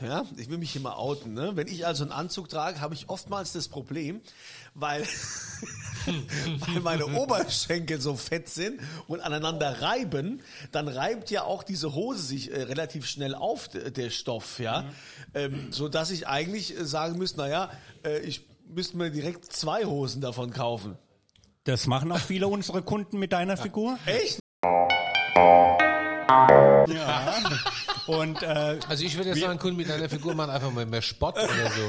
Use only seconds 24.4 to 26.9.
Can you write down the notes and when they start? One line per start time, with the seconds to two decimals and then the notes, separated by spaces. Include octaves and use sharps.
24.63 F2
24.90 F#5
25.15 G5
25.36 F2
25.80 D#4
26.29 C3
26.49 C#2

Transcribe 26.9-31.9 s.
Ja. Und äh, Also ich würde jetzt sagen, Kunden mit einer Figur machen einfach mal mehr Sport oder so.